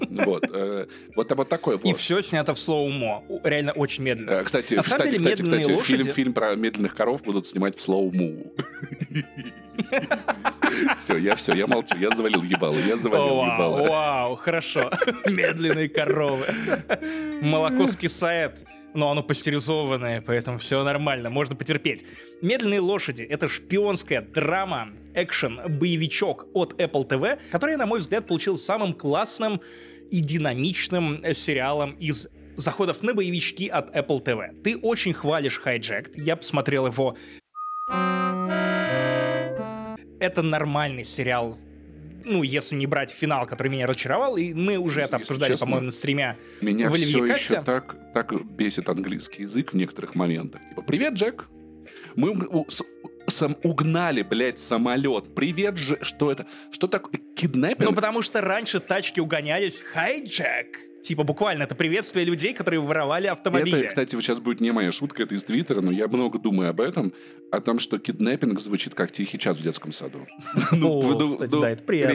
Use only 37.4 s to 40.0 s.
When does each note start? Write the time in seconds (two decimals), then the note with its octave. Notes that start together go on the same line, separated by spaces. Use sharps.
37.55 D#6
37.90 F#3 C4
38.48 D#4 E4 F6
38.88 C3 D4 C5
39.57 A3